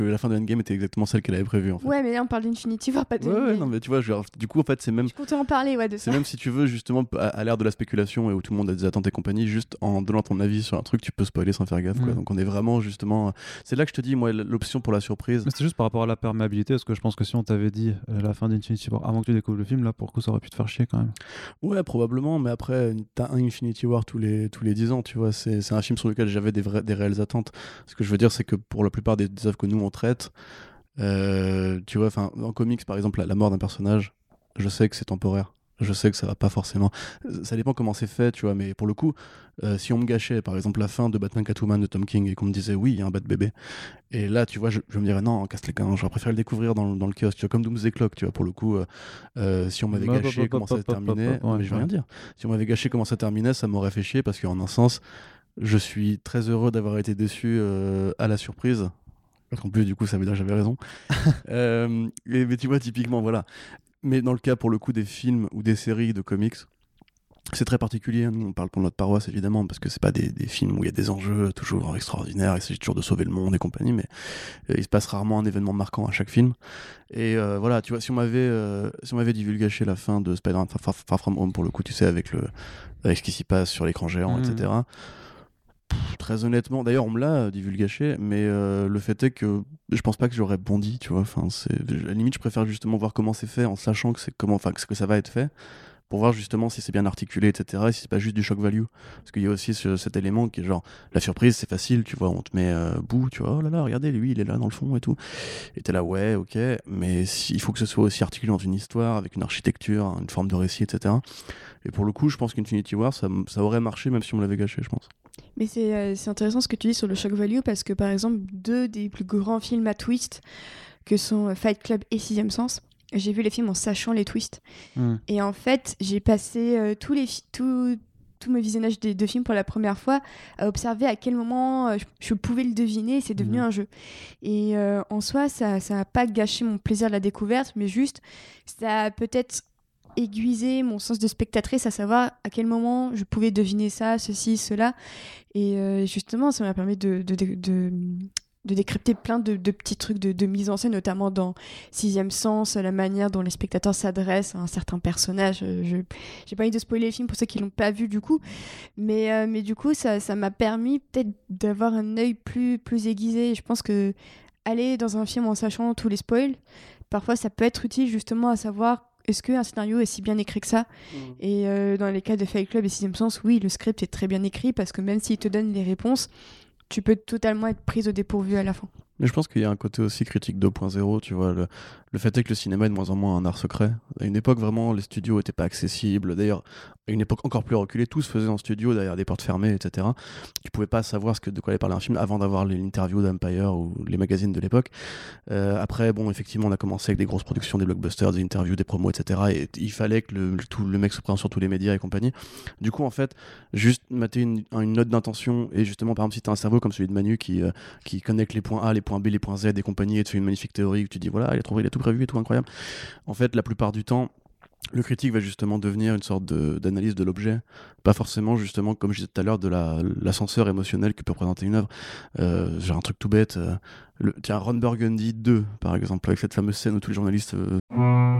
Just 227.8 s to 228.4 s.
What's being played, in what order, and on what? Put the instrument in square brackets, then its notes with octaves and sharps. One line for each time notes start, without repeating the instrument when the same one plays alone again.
[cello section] B2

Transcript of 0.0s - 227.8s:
la fin de Endgame était exactement celle qu'elle avait prévue, en fait. Ouais, mais là, on parle d'Infinity War, pas de Ouais, ouais, non, mais tu vois, genre, du coup, en fait, c'est même, Je comptais en parler, ouais, de c'est ça. même si tu veux, justement, à, à l'ère de la spéculation et où tout le monde a des attentes et compagnie, juste en donnant ton avis sur un truc, tu peux spoiler sans faire gaffe, quoi. Donc, on est vraiment, justement, c'est là que je te dis, moi, l'option pour la surprise, Mais c'est juste par rapport à la perméabilité, parce que je pense que si on t'avait dit euh, la fin d'Infinity War avant que tu découvres le film, là, pour le coup, ça aurait pu te faire chier quand même. Ouais, probablement, mais après, t'as un Infinity War tous les, tous les 10 ans, tu vois. C'est c'est un film sur lequel j'avais des, vrais- des réelles attentes. Ce que je veux dire, c'est que pour la plupart des, des œuvres que nous on traite, euh, tu vois, enfin, en comics, par exemple, la, la mort d'un personnage, je sais que c'est temporaire. Je sais que ça va pas forcément. Ça dépend comment c'est fait, tu vois, mais pour le coup, euh, si on me gâchait, par exemple, la fin de Batman Catwoman de Tom King et qu'on me disait oui, il y a un bat bébé, et là, tu vois, je, je me dirais non, casse les canons, j'aurais préféré le découvrir dans, le- dans le chaos, tu vois, comme Doomsday Clock, tu vois, pour le coup, euh, euh, si on m'avait Hop, hop, gâché hop, comment ça terminait, je vais rien dire. Si on m'avait gâché comment ça terminait, ça m'aurait fait chier parce qu'en un sens, je suis très heureux d'avoir été déçu euh, à la surprise. Parce qu'en plus, du coup, ça veut dire que j'avais raison. Euh, et- mais tu vois, typiquement, voilà. Mais dans le cas, pour le coup, des films ou des séries de comics, c'est très particulier. Nous, on parle pour notre paroisse, évidemment, parce que c'est pas des, des films où il y a des enjeux toujours extraordinaires, il s'agit toujours de sauver le monde et compagnie, mais euh, il se passe rarement un événement marquant à chaque film. Et euh, voilà, tu vois, si on m'avait euh, si on m'avait divulgaché la fin de Spider-Man Far, From Home, pour le coup, tu sais, avec, le, avec ce qui s'y passe sur l'écran géant, Mhm. etc. Très honnêtement, d'ailleurs on me l'a divulgaché, mais euh, le fait est que je pense pas que j'aurais bondi, tu vois. Enfin, c'est à la limite, je préfère justement voir comment c'est fait en sachant que c'est comment, enfin, que ça va être fait, pour voir justement si c'est bien articulé, etc. Et si c'est pas juste du shock value, parce qu'il y a aussi ce- cet élément qui est genre la surprise, c'est facile, tu vois. On te met euh, bout, tu vois. Oh là là, regardez, lui, il est là dans le fond et tout. Et t'es là, ouais, ok, mais si- il faut que ce soit aussi articulé dans une histoire, avec une architecture, une forme de récit, etc. Et pour le coup, je pense qu'Infinity War, ça, ça aurait marché même si on me l'avait gâché, je pense. Mais c'est euh, c'est intéressant ce que tu dis sur le shock value parce que par exemple, deux des plus grands films à twist que sont euh, Fight Club et Sixième Sens, j'ai vu les films en sachant les twists. Hmm. Et en fait, j'ai passé euh, tous les tout, tout mes visionnages des deux films pour la première fois à observer à quel moment euh, je, je pouvais le deviner et c'est devenu Mhm. un jeu. Et en soi, ça ça n'a pas gâché mon plaisir de la découverte, mais juste, ça a peut-être aiguisé mon sens de spectatrice à savoir à quel moment je pouvais deviner ça, ceci, cela. Et euh, justement, ça m'a permis de, de, de, décrypter plein de, de petits trucs de, de mise en scène, notamment dans Sixième Sens, la manière dont les spectateurs s'adressent à un certain personnage. Euh, Je j'ai pas envie de spoiler le film pour ceux qui l'ont pas vu du coup, mais, euh, mais du coup, ça ça m'a permis peut-être d'avoir un œil plus, plus aiguisé. Et je pense que aller dans un film en sachant tous les spoils, parfois ça peut être utile justement à savoir est-ce qu'un scénario est si bien écrit que ça Et euh, dans les cas de Fight Club et Sixième Sens, oui, le script est très bien écrit parce que même s'il te donne les réponses, tu peux totalement être prise au dépourvu à la fin. Mais je pense qu'il y a un côté aussi critique 2.0, tu vois. Le, le, fait est que le cinéma est de moins en moins un art secret. À une époque, vraiment, les studios n'étaient pas accessibles. D'ailleurs, à une époque encore plus reculée, tout se faisait en studio, derrière des portes fermées, etc. Tu pouvais pas savoir ce que, de quoi allait parler un film avant d'avoir l'interview d'Empire ou les magazines de l'époque. Euh, après, bon, effectivement, on a commencé avec des grosses productions, des blockbusters, des interviews, des promos, etc. Et il fallait que le, tout, le mec se présente sur tous les médias et compagnie. Du coup, en fait, juste mater une, une note d'intention et justement, par exemple, si tu as un cerveau comme celui de Manu qui, euh, qui connecte les points A, les points B, les points Z et compagnie et te fait une magnifique théorie où tu dis voilà, il a, trouvé, il a tout prévu et tout incroyable. En fait, la plupart du temps, le critique va justement devenir une sorte d'analyse de, l'objet, pas forcément justement comme je disais tout à l'heure de l'ascenseur émotionnel que peut représenter une œuvre. Euh, J'ai un truc tout bête, euh, tiens Ron Burgundy 2 par exemple, avec cette fameuse scène où tous les journalistes euh,